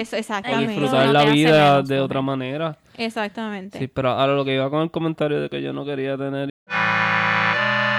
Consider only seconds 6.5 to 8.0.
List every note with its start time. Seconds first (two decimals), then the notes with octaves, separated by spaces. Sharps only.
6.69 A2 E3 G3 B4
7.52 B2 G#3 D5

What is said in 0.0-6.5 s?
Y eso, O exactamente. disfrutar no la vida menos de otra manera. Exactamente. Sí, pero ahora lo que iba con el comentario de que yo no quería tener